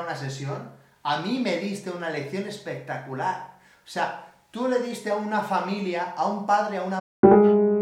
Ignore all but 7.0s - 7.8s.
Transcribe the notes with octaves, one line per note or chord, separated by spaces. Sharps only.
G3
G#3